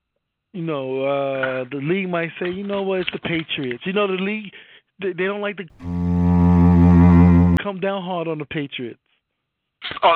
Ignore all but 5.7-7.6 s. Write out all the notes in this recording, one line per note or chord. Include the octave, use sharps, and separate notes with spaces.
F2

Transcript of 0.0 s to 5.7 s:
you know, uh the league might say, you know what, it's the Patriots. You know, the league they, they don't like to